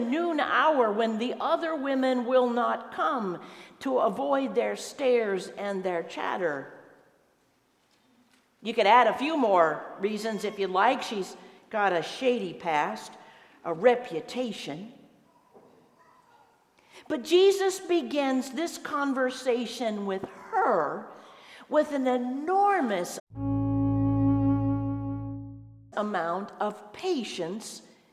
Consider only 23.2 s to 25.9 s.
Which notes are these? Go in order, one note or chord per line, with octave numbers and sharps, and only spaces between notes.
A1 C#4